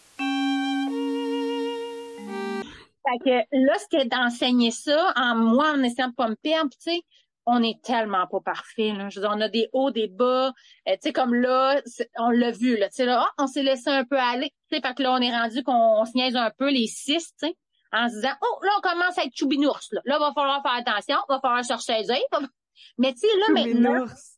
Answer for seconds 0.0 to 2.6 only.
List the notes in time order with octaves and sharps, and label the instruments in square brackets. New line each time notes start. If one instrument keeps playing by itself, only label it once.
[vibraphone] C#4 [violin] G5
[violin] A#4
[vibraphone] G#3
[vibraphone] A#3 [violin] G4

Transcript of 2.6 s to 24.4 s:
Fait que là, c'était d'enseigner ça en moi, en essayant de pas me perdre, tu sais, on est tellement pas parfait. Là. Je veux dire, on a des hauts, des bas. Euh, tu sais, comme là, on l'a vu, là. Tu sais, là, oh, on s'est laissé un peu aller. Tu sais, fait que là, on est rendu qu'on se niaise un peu les six, tu sais, en se disant, oh, là, on commence à être choubinours, là. Là, va falloir faire attention, va falloir chercher les Mais tu sais, là, maintenant,